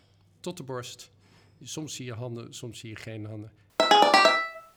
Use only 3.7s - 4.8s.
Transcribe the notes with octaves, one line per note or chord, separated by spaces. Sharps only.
E5
G#4
D5
G4
E5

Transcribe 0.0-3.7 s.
tot de borst. Soms zie je handen, soms zie je geen handen.